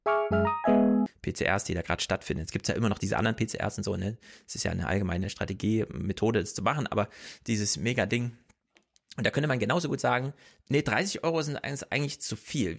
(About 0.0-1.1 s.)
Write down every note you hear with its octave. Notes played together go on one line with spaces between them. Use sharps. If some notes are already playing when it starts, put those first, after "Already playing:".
G#4 E5 G#5 C#6 D6 F6
F#2 G#3 G#4 E5 F6
A#5 D#6
G#3 B3 D#5 E5 G#5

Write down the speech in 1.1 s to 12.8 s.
PCRs, die da gerade stattfinden. Es gibt ja immer noch diese anderen PCRs und so, ne? Es ist ja eine allgemeine Strategie, Methode, das zu machen, aber dieses Mega-Ding, und da könnte man genauso gut sagen, nee, 30 Euro sind eigentlich zu viel.